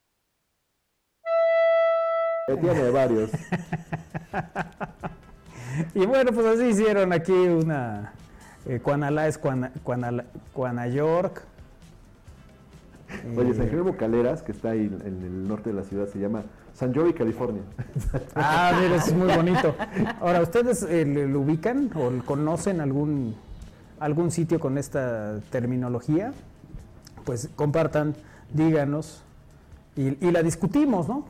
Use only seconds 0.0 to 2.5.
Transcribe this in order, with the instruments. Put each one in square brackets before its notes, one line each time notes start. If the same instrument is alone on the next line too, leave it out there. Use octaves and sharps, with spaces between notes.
[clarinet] E5